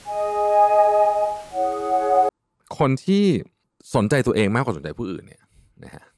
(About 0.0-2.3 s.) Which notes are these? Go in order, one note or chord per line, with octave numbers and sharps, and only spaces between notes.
G#4 D#5 G#5
E4 G#4 C#5 F#5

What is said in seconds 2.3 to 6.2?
คนที่สนใจตัวเองมากกว่าสนใจผู้อื่นเนี่ยนะฮะ